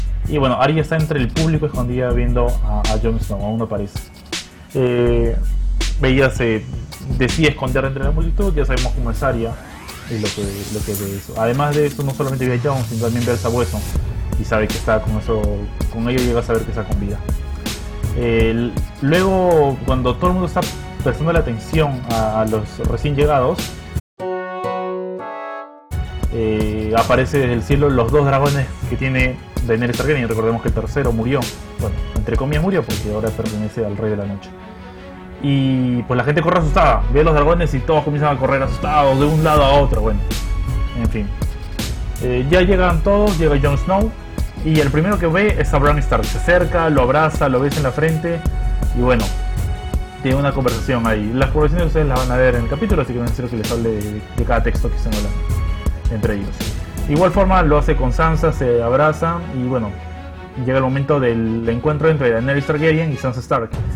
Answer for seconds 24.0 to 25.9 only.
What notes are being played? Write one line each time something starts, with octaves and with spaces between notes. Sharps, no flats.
F#3 F#4
F#3 B4
D4 G#4 C#5 E5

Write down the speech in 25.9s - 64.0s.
eh, aparece desde el cielo los dos dragones que tiene Daenerys Targaryen. Recordemos que el tercero murió. Bueno, entre comillas murió porque ahora pertenece al Rey de la Noche. Y pues la gente corre asustada. Ve a los dragones y todos comienzan a correr asustados de un lado a otro. Bueno, en fin. Eh, ya llegan todos, llega Jon Snow. Y el primero que ve es a Bran Stark. Se acerca, lo abraza, lo besa en la frente. Y bueno, tiene una conversación ahí. Las conversaciones ustedes las van a ver en el capítulo, así que no necesito que les hable de, cada texto que están hablando entre ellos. De igual forma lo hace con Sansa, se abraza y bueno, llega el momento del encuentro entre Daenerys Targaryen y Sansa Stark.